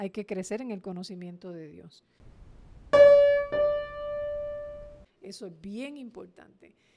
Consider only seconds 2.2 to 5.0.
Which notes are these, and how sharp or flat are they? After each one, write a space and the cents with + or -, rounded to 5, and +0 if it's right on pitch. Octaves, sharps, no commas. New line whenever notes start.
D5 -45
D5 +0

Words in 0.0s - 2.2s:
hay que crecer en el conocimiento de Dios.